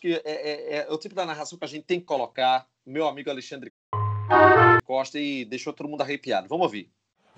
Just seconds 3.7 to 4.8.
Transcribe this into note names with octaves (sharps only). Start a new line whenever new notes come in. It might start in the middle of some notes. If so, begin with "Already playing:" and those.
G#2
G2 D#4 F4 F#4 G#5
A#2 F4 A4